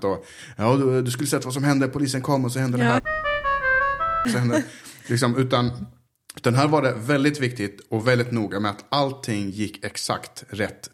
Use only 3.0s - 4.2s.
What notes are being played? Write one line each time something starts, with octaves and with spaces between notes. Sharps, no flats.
D#5
D5
C#5
C5
C#5
E5